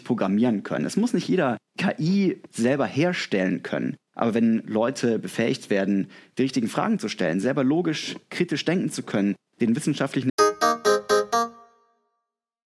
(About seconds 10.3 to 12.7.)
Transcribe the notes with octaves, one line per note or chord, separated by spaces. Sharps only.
D#4 G#4
A#3 D#4
G#3 C4
G#3 C4
A#3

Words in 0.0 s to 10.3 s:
programmieren können. Es muss nicht jeder KI selber herstellen können. Aber wenn Leute befähigt werden, die richtigen Fragen zu stellen, selber logisch, kritisch denken zu können, den wissenschaftlichen